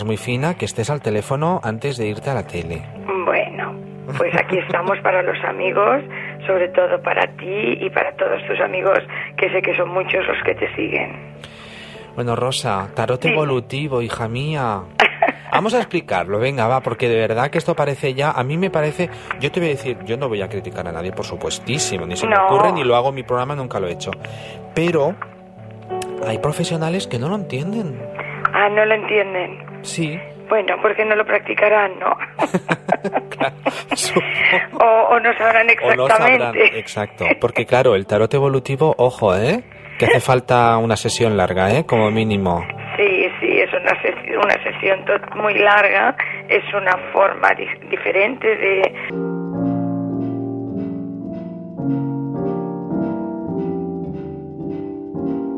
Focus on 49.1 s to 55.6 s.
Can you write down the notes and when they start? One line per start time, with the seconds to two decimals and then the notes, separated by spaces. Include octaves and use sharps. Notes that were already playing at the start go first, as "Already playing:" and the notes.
Already playing: F3 C#4 G4 A#4
49.53 A#2 F3 C#4
50.09 A#2 G3 C#4 E4 G4
50.65 G2 F3 A3 C#4 G4
51.21 G2 F3 A#3 E4
51.77 C#3 E3 A#3 C#4
52.33 F3 A#3 D4 G4 C#5
52.89 G2 E3 A#3 E4
53.45 F2 E3 G3 C#4
54.02 E2 D3 G3
54.58 G2 E3 G3 D4
55.14 E3 G3 A#3 C#4 F4